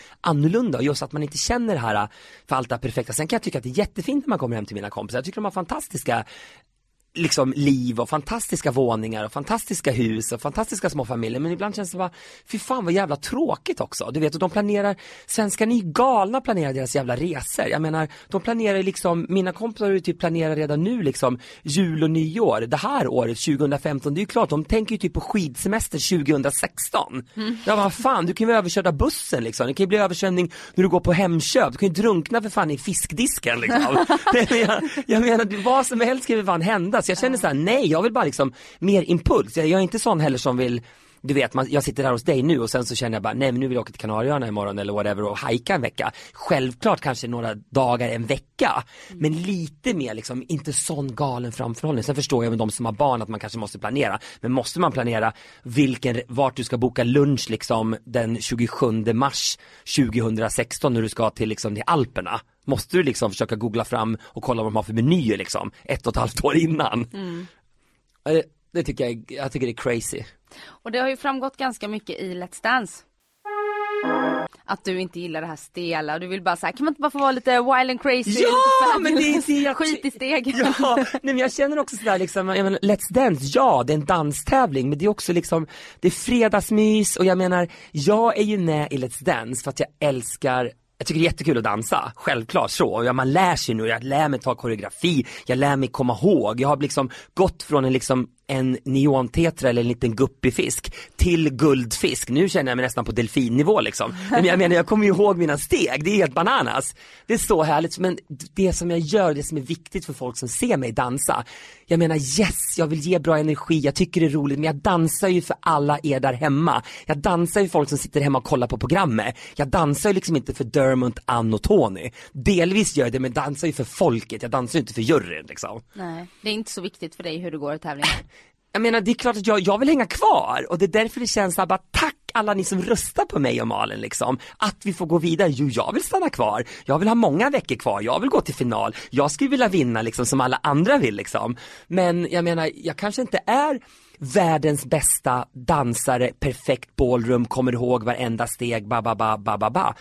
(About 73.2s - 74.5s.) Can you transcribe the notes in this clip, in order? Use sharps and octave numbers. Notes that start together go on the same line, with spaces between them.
G#4
E3 C4 D#4 G#6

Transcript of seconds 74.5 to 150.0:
Att du inte gillar det här stela och du vill bara säga, kan man inte bara få vara lite wild and crazy? Ja, men det är inte jag- Skit i steg. Ja, nej men jag känner också sådär liksom, jag menar, Let's Dance, ja det är en danstävling men det är också liksom, det är fredagsmys och jag menar, jag är ju med i Let's Dance för att jag älskar jag tycker det är jättekul att dansa, självklart så. Och ja, man lär sig nu, jag lär mig ta koreografi, jag lär mig komma ihåg. Jag har liksom gått från en, liksom, en neontetra eller en liten guppyfisk till guldfisk. Nu känner jag mig nästan på delfinnivå liksom. Men jag menar jag kommer ju ihåg mina steg, det är helt bananas. Det är så härligt, men det som jag gör, det som är viktigt för folk som ser mig dansa. Jag menar yes, jag vill ge bra energi, jag tycker det är roligt, men jag dansar ju för alla er där hemma. Jag dansar ju för folk som sitter hemma och kollar på programmet. Jag dansar ju liksom inte för Dermot, Ann och Tony. Delvis gör jag det, men dansar ju för folket, jag dansar ju inte för juryn liksom. Nej, det är inte så viktigt för dig hur det går i tävlingen. Jag menar det är klart att jag, jag vill hänga kvar och det är därför det känns såhär bara tack alla ni som röstar på mig och Malin liksom, att vi får gå vidare. Jo, jag vill stanna kvar, jag vill ha många veckor kvar, jag vill gå till final, jag skulle vilja vinna liksom som alla andra vill liksom. Men jag menar, jag kanske inte är världens bästa dansare, perfekt ballroom, kommer ihåg varenda steg, ba ba ba ba ba ba.